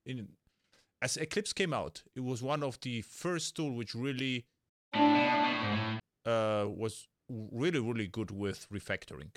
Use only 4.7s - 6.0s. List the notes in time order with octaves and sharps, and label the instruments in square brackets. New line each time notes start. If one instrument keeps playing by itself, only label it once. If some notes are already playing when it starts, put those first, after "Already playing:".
[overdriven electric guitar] A2 [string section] D4
[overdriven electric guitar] B2
A2
B2
A2
G#2
A2